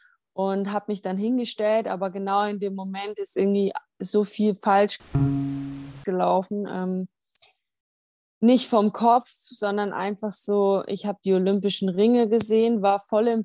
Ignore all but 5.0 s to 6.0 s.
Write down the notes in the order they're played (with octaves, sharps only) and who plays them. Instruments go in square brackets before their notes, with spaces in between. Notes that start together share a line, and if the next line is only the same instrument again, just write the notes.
[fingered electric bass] C#3